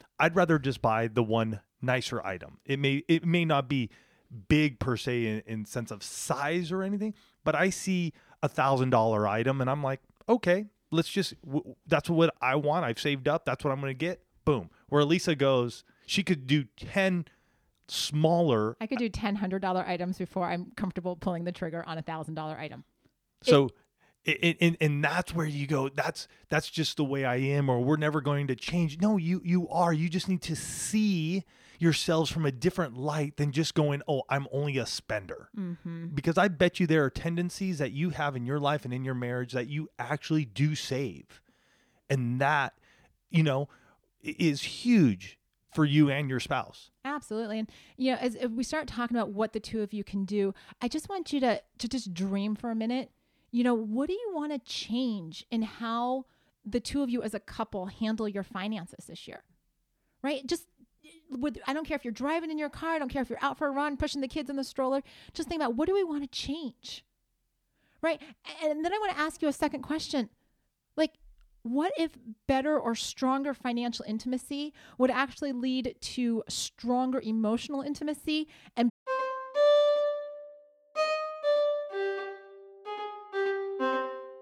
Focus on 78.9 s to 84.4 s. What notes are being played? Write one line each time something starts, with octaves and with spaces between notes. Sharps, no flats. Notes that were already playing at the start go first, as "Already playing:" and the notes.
C5
D5
D#5
D5
G4
G#4
G4
C4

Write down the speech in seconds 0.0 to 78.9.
I'd rather just buy the one nicer item. It may it may not be big per se in, in sense of size or anything, but I see a thousand dollar item and I'm like, okay, let's just w- that's what I want. I've saved up. That's what I'm going to get. Boom. Where Lisa goes, she could do ten smaller. I could do ten hundred dollar items before I'm comfortable pulling the trigger on a thousand dollar item. So. it, and, and that's where you go that's that's just the way i am or we're never going to change no you you are you just need to see yourselves from a different light than just going oh i'm only a spender mm-hmm. because i bet you there are tendencies that you have in your life and in your marriage that you actually do save and that you know is huge for you and your spouse Absolutely. And you know, as we start talking about what the two of you can do, I just want you to to just dream for a minute. You know, what do you want to change in how the two of you as a couple handle your finances this year? Right? Just with I don't care if you're driving in your car, I don't care if you're out for a run, pushing the kids in the stroller. Just think about what do we want to change? Right? And then I want to ask you a second question. What if better or stronger financial intimacy would actually lead to stronger emotional intimacy and